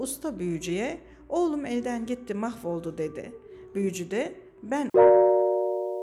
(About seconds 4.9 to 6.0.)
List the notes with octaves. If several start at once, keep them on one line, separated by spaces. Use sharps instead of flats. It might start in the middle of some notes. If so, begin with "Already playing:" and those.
F#4 A#4 D5 F5 A#5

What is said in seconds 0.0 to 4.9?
usta büyücüye oğlum elden gitti mahvoldu dedi. Büyücü de ben